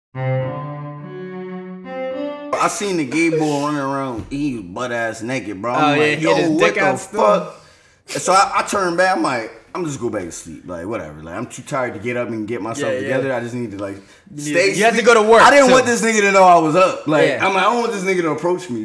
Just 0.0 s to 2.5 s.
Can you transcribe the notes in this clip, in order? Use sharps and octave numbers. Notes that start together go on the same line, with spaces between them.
C3
D3
F#3
C4
D4